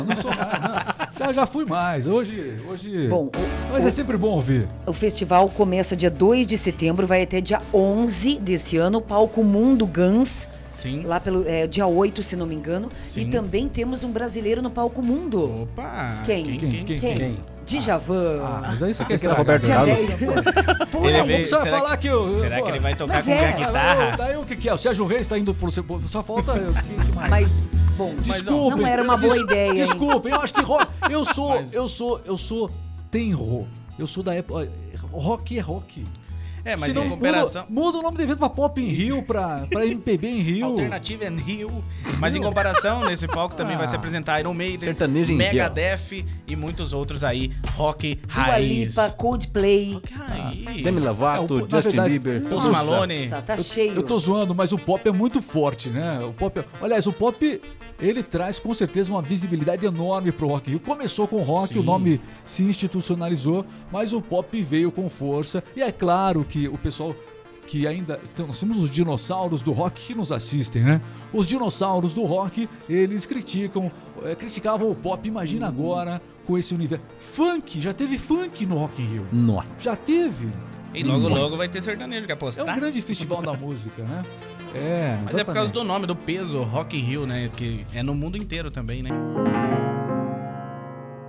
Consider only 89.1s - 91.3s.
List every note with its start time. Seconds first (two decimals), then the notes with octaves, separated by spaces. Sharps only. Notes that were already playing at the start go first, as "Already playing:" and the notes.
Already playing: A#2 D#3
89.35 G#3 C4
89.46 G#2
89.54 A#2
89.63 C3
89.71 A#2 C#3
90.07 G#3 C4